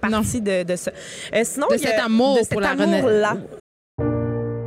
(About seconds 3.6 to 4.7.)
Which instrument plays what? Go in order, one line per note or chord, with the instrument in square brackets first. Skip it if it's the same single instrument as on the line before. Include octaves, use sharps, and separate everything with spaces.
[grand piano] A#1 A#2 A#3 D4